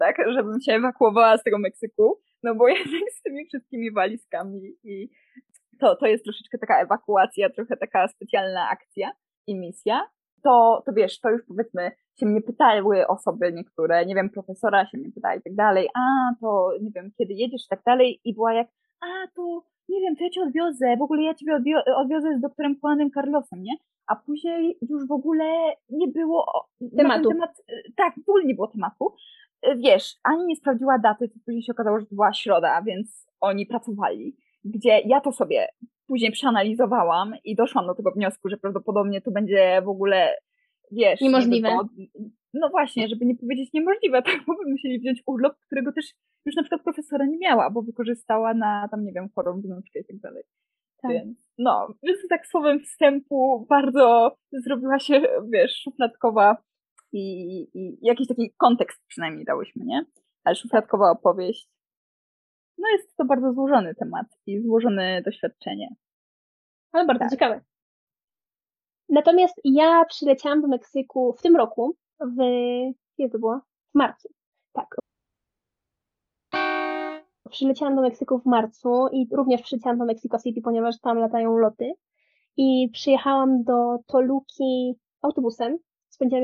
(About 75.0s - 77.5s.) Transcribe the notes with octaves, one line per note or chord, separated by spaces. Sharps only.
D#4 F#4 G5